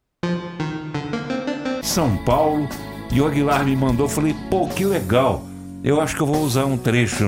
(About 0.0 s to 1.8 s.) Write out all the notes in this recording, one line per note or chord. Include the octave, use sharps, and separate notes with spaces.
F3
D#3
D3
A#3
C4
D4
C4